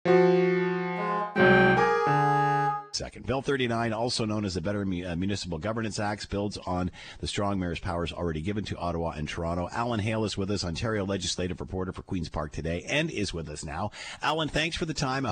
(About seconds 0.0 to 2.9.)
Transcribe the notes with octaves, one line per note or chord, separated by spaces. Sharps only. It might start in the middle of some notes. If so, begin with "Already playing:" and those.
F3 F#4
G#3
C2 F#3 G#3 G5
G#4 A#4 G#5 D6
D3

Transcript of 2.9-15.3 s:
second. Bill 39, also known as the Better uh, Municipal Governance Act, builds on the strong mayor's powers already given to Ottawa and Toronto. Alan Hale is with us, Ontario legislative reporter for Queens Park today, and is with us now. Alan, thanks for the time. I